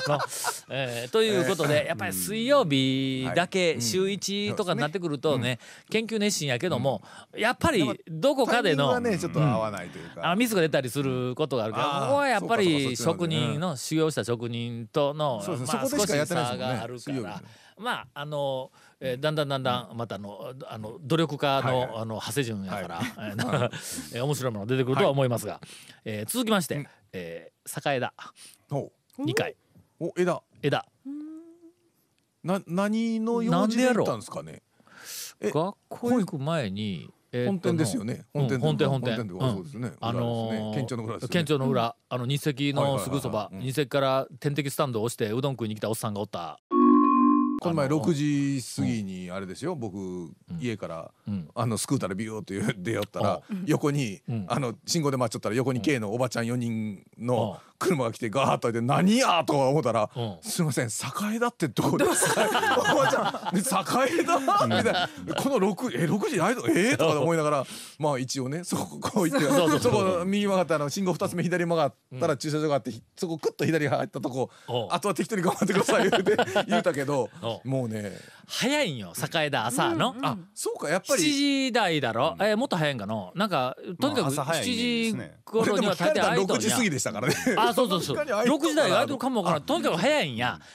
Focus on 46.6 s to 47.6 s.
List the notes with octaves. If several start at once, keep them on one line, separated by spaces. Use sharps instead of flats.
B3 D4 F4 C#6
C6
C#6
B3 D4 C6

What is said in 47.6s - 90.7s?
この前あの6時過ぎにあれですよ。僕家からん。あのスクーターでビューって出寄ったら横にん。あの信号で待っちゃったら横に K のおばちゃん4人のう車が来てガーッといて何やとか思ったらうん。すいません栄田ってどこですか？おばちゃん栄田？みたいな。この6え6時あれえーとか思いながら まあ一応ねそここう行ってそうそうそこ右曲がってあの信号2つ目左曲がったら駐車場があってそこクッと左入ったとこ あとは適当に頑張ってください言うて言うたけどもうね。早いんよ栄田朝の、あそうかやっぱ7り 時台だろ、えーもっと早いんかのなんかとにかくまあ朝早いイメージです7ね時頃には大体空いと6んや時過ぎでしたからね。あそうそうそう。確かに空いと6時台が空いてるかもわからん。とにかく早いんや。